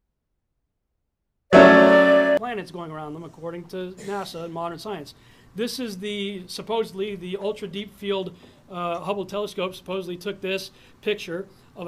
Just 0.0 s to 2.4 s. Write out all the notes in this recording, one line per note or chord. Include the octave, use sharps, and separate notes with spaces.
F#3 A3 C#4 D5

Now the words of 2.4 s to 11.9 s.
planets going around them, according to NASA and modern science. This is the supposedly the ultra deep field uh, Hubble telescope supposedly took this picture of